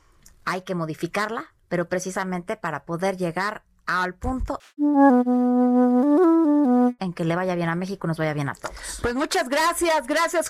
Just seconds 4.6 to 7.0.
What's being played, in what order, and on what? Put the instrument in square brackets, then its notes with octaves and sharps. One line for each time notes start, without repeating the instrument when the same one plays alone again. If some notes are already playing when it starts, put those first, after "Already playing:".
[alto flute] D4
C#4
B3
B3
D4
F#4
E4
D4
B3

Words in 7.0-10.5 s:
en que le vaya bien a México, nos vaya bien a todos. Pues muchas gracias, gracias